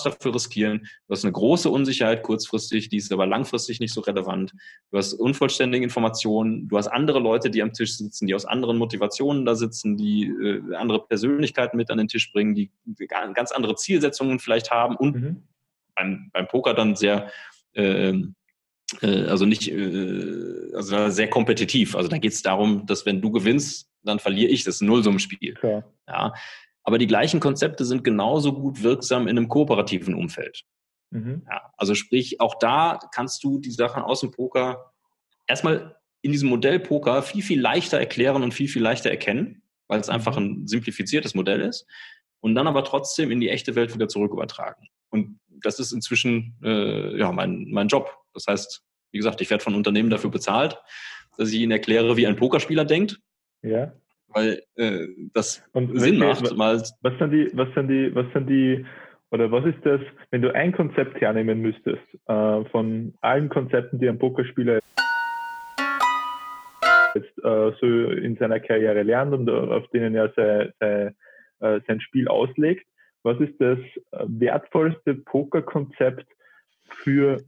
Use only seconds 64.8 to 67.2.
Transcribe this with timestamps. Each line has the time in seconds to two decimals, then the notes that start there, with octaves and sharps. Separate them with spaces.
64.97 A#5 F#6
65.78 C#4 D4
66.00 B5 D#6
66.82 F4 B4 E5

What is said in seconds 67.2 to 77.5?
jetzt äh, so in seiner Karriere lernt und auf denen er sein, sein, äh, sein Spiel auslegt, was ist das wertvollste Pokerkonzept für